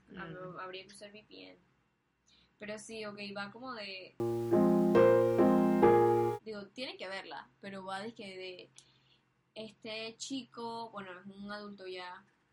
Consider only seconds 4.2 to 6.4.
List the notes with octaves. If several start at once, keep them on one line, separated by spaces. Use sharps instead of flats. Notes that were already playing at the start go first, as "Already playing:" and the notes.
Already playing: A#2
F3 G#3 C4
A#2 A#4 C5
F3 G#3 C4
A#2 G#4 A#4